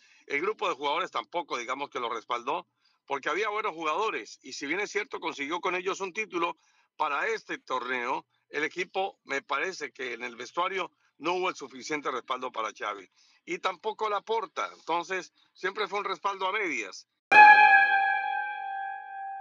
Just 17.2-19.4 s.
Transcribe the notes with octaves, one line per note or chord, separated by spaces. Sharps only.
G5 G#5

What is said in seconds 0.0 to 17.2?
El grupo de jugadores tampoco, digamos que lo respaldó, porque había buenos jugadores, y si bien es cierto, consiguió con ellos un título para este torneo, el equipo me parece que en el vestuario no hubo el suficiente respaldo para Xavi. Y tampoco la porta. Entonces, siempre fue un respaldo a medias.